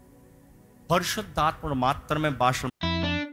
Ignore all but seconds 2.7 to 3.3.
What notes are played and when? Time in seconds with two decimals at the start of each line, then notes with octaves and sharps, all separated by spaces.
2.83 F2 E4
3.03 D4